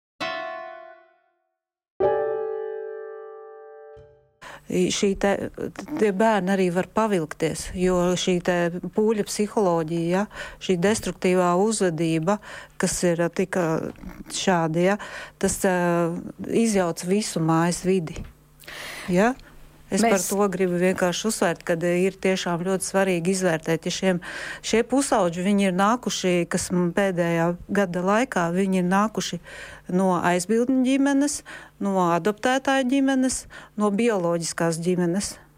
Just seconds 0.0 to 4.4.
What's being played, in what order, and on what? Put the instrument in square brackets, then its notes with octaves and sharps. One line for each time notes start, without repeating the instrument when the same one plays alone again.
[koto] F4 F#4 E5 F5
[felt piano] G4 A4 D5 G#5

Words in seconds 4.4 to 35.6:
šī te, tie bērni arī var pavilkties, jo šī pūļa psiholoģija, ja, šī destruktīvā uzvedība, kas ir tik šādi, ja, tas uh, izjauc visu mājas vidi. Ja? Es Mēs... par to gribu vienkārši uzsvērt, ka eh, ir tiešām ļoti svarīgi izvērtēt, ja šiem, šie pusauģi, viņi ir nākuši, kas pēdējā gada laikā, viņi ir nākuši no aizbildņu ģimenes, no adoptētāja ģimenes, no bioloģiskās ģimenes.